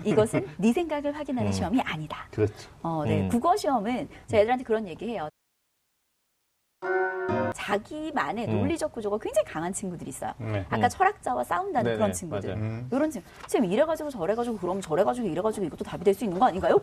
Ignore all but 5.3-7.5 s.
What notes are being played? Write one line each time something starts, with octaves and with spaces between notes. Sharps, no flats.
F#3 F4 F#4
A#2 D#4 F4 C5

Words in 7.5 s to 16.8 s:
자기만의 음. 논리적 구조가 굉장히 강한 친구들이 있어요. 네. 아까 음. 철학자와 싸운다는 네네, 그런 친구들. 맞아요. 음. 이런 친구. 쌤 이래가지고 저래가지고 그럼 저래가지고 이래가지고 이것도 답이 될 수 있는 거 아닌가요?